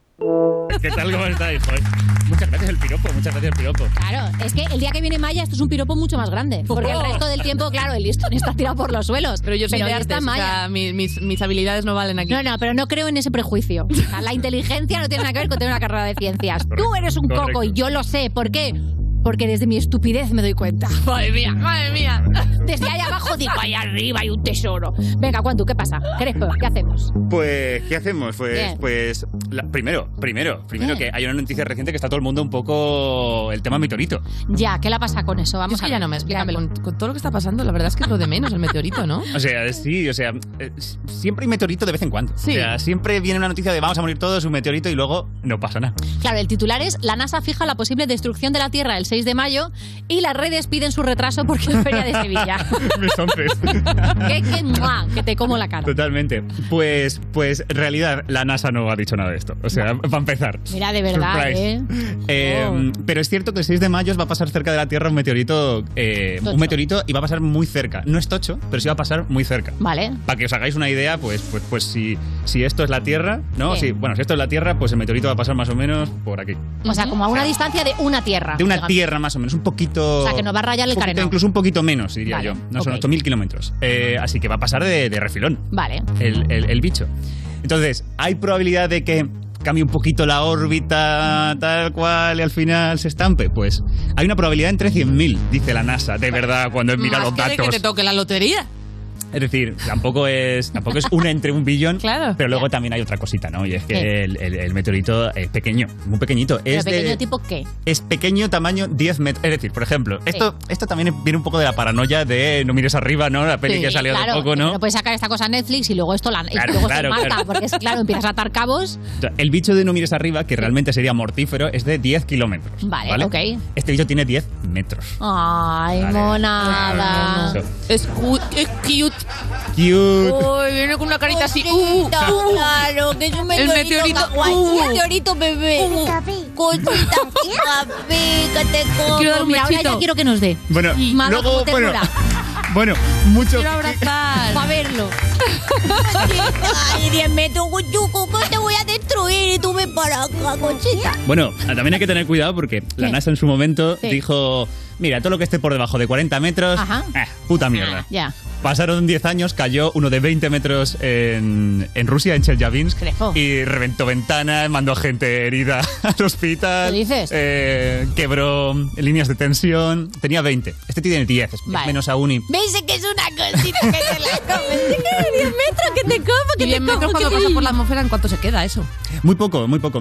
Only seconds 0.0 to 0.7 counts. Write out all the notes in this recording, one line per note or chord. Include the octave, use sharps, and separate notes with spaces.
E3 A4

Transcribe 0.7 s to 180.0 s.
¿Qué tal? ¿Cómo estáis? Joder, Muchas gracias el piropo, muchas gracias el piropo. Claro, es que el día que viene Maya esto es un piropo mucho más grande. Porque el resto del tiempo, claro, el listón está tirado por los suelos. Pero yo soy de artes, está o Maya. sea, mi- mis, mis habilidades no valen aquí. No, no, pero no creo en ese prejuicio. O sea, la inteligencia no tiene nada que ver con tener una carrera de ciencias. Tú eres un correcto. coco y yo lo sé. ¿Por qué? Porque desde mi estupidez me doy cuenta. Madre mía, madre mía. Desde ahí abajo digo, ahí arriba hay un tesoro. Venga, Cuantu, ¿qué pasa? Crespo, ¿qué hacemos? Pues, ¿qué hacemos? Pues, Bien. pues la- primero, primero, primero ¿Qué? que hay una noticia reciente que está todo el mundo un poco el tema meteorito. Ya, ¿qué le pasa con eso? Vamos Es que a ya ver, no me explica. Con, con todo lo que está pasando, la verdad es que es lo de menos, el meteorito, ¿no? O sea, sí, o sea, eh, s- siempre hay meteorito de vez en cuando. Sí. O sea, siempre viene una noticia de vamos a morir todos, un meteorito y luego no pasa nada. Claro, el titular es La NASA fija la posible destrucción de la Tierra el 6 de mayo y las redes piden su retraso porque es Feria de Sevilla. Mis hombres. que, que, que te como la cara. Totalmente. Pues, pues, en realidad, la NASA no ha dicho nada de esto. O sea, para empezar. Mira, de verdad. ¿eh? Eh, Oh. Pero es cierto que el 6 de mayo va a pasar cerca de la Tierra un meteorito, eh, un meteorito y va a pasar muy cerca. No es tocho, pero sí va a pasar muy cerca. Vale. Para que os hagáis una idea, pues, pues, pues si, si esto es la Tierra, ¿no? Sí. Si- bueno, si esto es la Tierra, pues el meteorito va a pasar más o menos por aquí. O sea, como a una distancia de una Tierra. De una digamos. Tierra más o menos, un poquito... O sea, que nos va a rayar el poquito, carenao. Incluso un poquito menos, diría Vale, yo. No son ok. 8.000 kilómetros. Eh, así que va a pasar de, de refilón Vale. el, el- el bicho. Entonces, ¿hay probabilidad de que cambie un poquito la órbita tal cual y al final se estampe? Pues hay una probabilidad entre 100.000, dice la NASA, de verdad, cuando mira Más los de que datos. te toque la lotería. Es decir, tampoco es, tampoco es una entre un billón, Claro. pero luego también hay otra cosita, ¿no? Y es que el, el- el meteorito es pequeño, muy pequeñito. ¿Pero Es de- pequeño tipo qué? es pequeño, tamaño 10 metros. Es decir, por ejemplo, esto, esto también viene un poco de la paranoia de no mires arriba, ¿no? La peli Sí, que salió hace claro, poco, ¿no? No puedes sacar esta cosa a Netflix y luego esto la, y Claro, luego claro, se mata, claro. porque es claro, empiezas a atar cabos. El bicho de no mires arriba, que realmente sería mortífero, es de 10 kilómetros. Vale, ok. Este bicho tiene 10 metros. Ay, Vale. monada. Eso. Es, cu- es cute. Cute. Uy, viene con una carita así. Uh, uh. claro, que es un El meteorito. uh. un meteorito bebé. Cosita, papi, que te como. Quiero dar un Mira, ahora besito. ya quiero que nos dé. Bueno, Mala luego, como te bueno, mucho. Quiero abrazar. Para verlo. Ay, 10 metros, Guchuco, que te voy a destruir y tú ven para acá, cochita. Bueno, también hay que tener cuidado porque la NASA en su momento Sí. dijo: Mira, todo lo que esté por debajo de 40 metros, Ajá. eh, puta mierda. Ya. Pasaron 10 años, cayó uno de 20 metros en, en Rusia, en Chelyabinsk, Crefo. y reventó ventanas, mandó gente herida al hospital. ¿Qué dices? eh, quebró líneas de tensión. Tenía 20. Este tiene 10, es Vale. menos aún. Y ¿Veis que es una cosita que te la comes? ¿Qué? 10 metros que te como, que Y 10 te metros como, cuando que pasa por la atmósfera, ¿en cuánto se queda eso? Muy poco, muy poco.